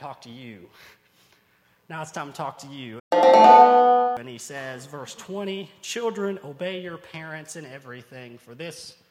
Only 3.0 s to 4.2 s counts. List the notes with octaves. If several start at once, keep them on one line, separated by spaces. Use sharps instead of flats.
F3
C4
A3
B3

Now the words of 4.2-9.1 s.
And he says, verse 20, children, obey your parents in everything, for this